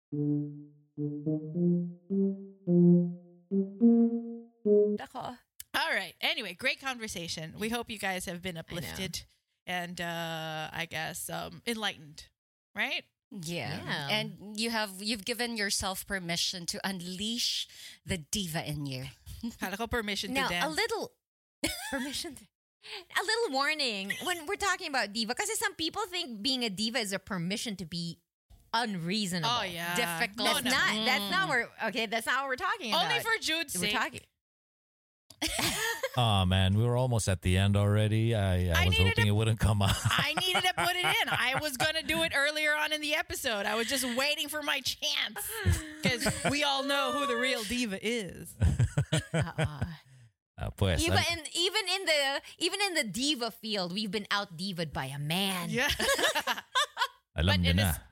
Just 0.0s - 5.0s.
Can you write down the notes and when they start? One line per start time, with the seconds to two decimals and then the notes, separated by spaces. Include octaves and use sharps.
0.12 D3
0.98 D3
1.26 D#3
1.55 F3
2.11 G3
2.67 F3
3.52 G3
3.81 A#3
4.66 G#3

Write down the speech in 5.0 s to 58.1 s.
nako. All right. Anyway, great conversation. We hope you guys have been uplifted and uh, I guess um, enlightened, right? Yeah. Yeah. And you have you've given yourself permission to unleash the diva in you. Kala ko permission Now, to a little permission. A little warning when we're talking about diva, because some people think being a diva is a permission to be unreasonable. oh, yeah. Difficult. That's No, no. not. That's mm. not where. Okay, that's not what we're talking about. Only for Jude's we're sake. talking. Oh man, we were almost at the end already. I, I, I was hoping to- it wouldn't come out. I needed to put it in. I was going to do it earlier on in the episode. I was just waiting for my chance because we all know who the real diva is. Ah, pues, Even an- in even in the even in the diva field, we've been out divaed by a man. Yeah. alam but niyo in this,